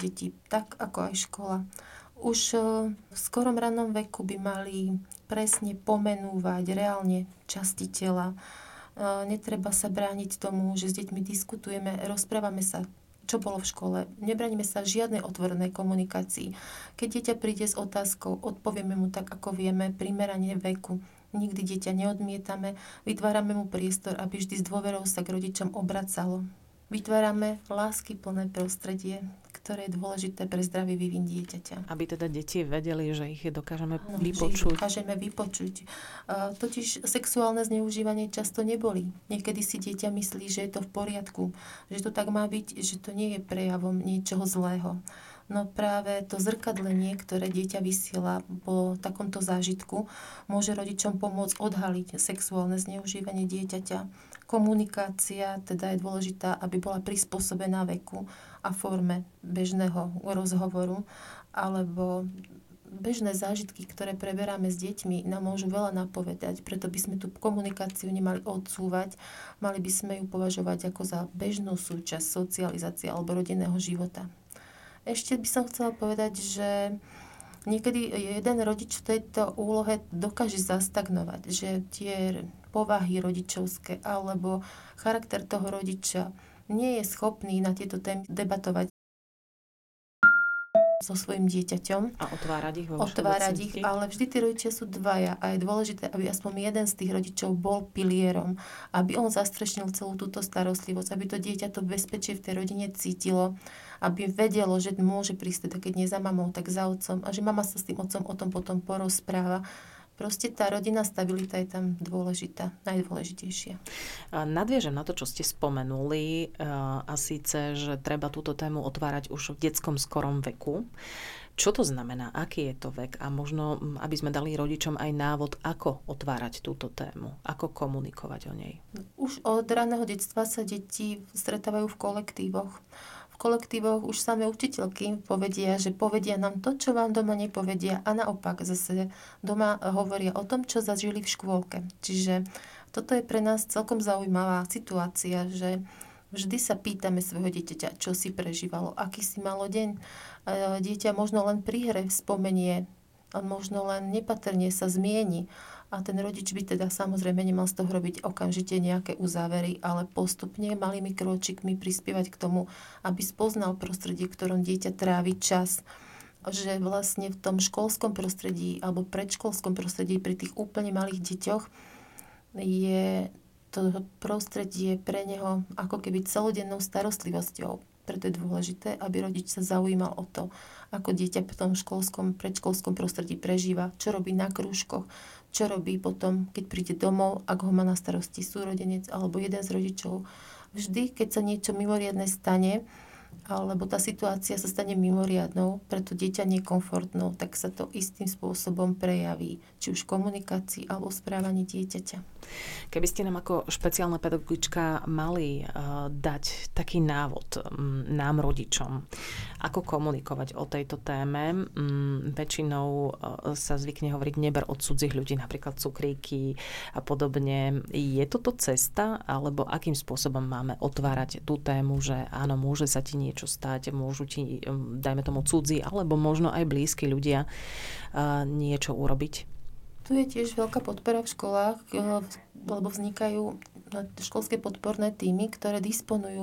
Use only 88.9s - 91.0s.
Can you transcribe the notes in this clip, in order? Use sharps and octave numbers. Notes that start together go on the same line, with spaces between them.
F6
E5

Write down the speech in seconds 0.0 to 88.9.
detí, tak ako aj škola. Už e, v skorom rannom veku by mali presne pomenúvať reálne časti tela. E, netreba sa brániť tomu, že s deťmi diskutujeme, rozprávame sa čo bolo v škole. Nebraníme sa v žiadnej otvorenej komunikácii. Keď dieťa príde s otázkou, odpovieme mu tak, ako vieme, primeranie veku. Nikdy dieťa neodmietame, vytvárame mu priestor, aby vždy s dôverou sa k rodičom obracalo. Vytvárame lásky plné prostredie, ktoré je dôležité pre zdravý vývin dieťaťa. Aby teda deti vedeli, že ich dokážeme Áno, vypočuť. Že ich dokážeme vypočuť. Uh, totiž sexuálne zneužívanie často neboli. Niekedy si dieťa myslí, že je to v poriadku, že to tak má byť, že to nie je prejavom niečoho zlého. No práve to zrkadlenie, ktoré dieťa vysiela po takomto zážitku, môže rodičom pomôcť odhaliť sexuálne zneužívanie dieťaťa. Komunikácia teda je dôležitá, aby bola prispôsobená veku a forme bežného rozhovoru alebo bežné zážitky, ktoré preberáme s deťmi, nám môžu veľa napovedať, preto by sme tú komunikáciu nemali odsúvať, mali by sme ju považovať ako za bežnú súčasť socializácie alebo rodinného života. Ešte by som chcela povedať, že niekedy jeden rodič v tejto úlohe dokáže zastagnovať, že tie povahy rodičovské alebo charakter toho rodiča nie je schopný na tieto témy debatovať